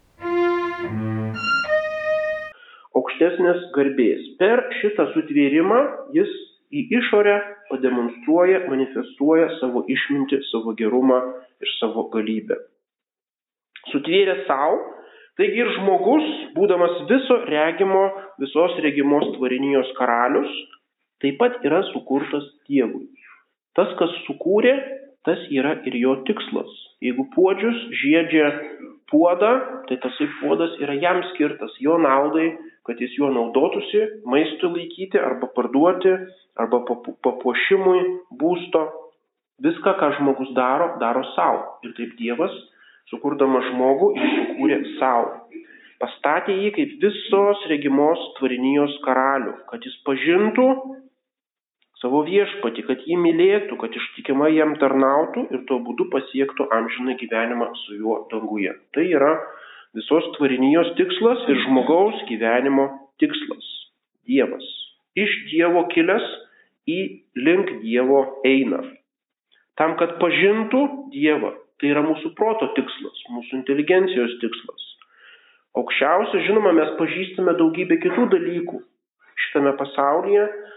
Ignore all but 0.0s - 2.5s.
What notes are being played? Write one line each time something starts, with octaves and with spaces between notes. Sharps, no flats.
F4
A2
F6
D#5